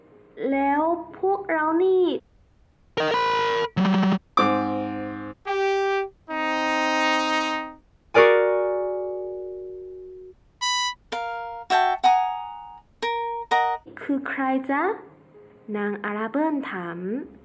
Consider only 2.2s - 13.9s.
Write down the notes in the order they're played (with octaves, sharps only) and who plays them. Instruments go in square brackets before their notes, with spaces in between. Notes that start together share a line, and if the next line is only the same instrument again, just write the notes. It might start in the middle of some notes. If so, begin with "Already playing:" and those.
[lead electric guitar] A#4 D#5
A#4 B5
F#3 G3
[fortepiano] G#2 C4 D6
[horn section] G4
C4 D#4
[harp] F#4 G#4 A#4 D5 G#5
[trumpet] B5
[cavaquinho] A#4 F5
F#4 E5 G5 A5
F#5 G#5 A#5 D#6
A#4
A#4 D#5 F#5 A#5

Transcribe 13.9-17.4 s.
คือใครจ๊ะนางอาราเบิลถาม